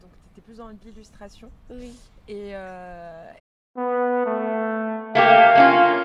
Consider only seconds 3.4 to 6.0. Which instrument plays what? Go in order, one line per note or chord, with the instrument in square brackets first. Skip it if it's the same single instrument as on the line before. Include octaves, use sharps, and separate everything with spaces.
[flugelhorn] B3
A3
[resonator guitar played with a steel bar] A3 A#3 G4 [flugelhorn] F5
[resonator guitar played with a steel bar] A#3 C#4 F4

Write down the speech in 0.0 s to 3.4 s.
donc tu étais plus dans l'illustration. Oui. Et, euh,